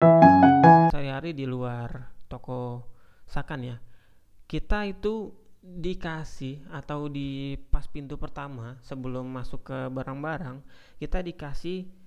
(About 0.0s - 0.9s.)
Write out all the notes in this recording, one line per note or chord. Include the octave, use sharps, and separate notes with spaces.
E3 E5
F#2 G#5
C#3 F#5
E3 G#5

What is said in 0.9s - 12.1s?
sehari-hari di luar toko sakan ya kita itu dikasih atau di pas pintu pertama sebelum masuk ke barang-barang kita dikasih